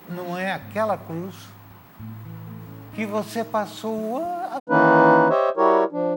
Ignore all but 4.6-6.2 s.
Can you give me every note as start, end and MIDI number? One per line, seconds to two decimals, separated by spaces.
4.69 5.28 51
4.69 5.28 52
4.69 5.28 58
4.69 5.28 61
4.69 5.28 63
4.69 5.28 71
5.29 5.49 67
5.29 5.49 72
5.29 5.49 73
5.29 5.49 75
5.29 5.49 76
5.57 5.84 55
5.57 5.84 64
5.57 5.84 66
5.57 5.84 67
5.57 5.84 70
5.57 5.84 73
5.92 6.13 53
5.92 6.13 62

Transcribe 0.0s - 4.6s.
não é aquela cruz que você passou a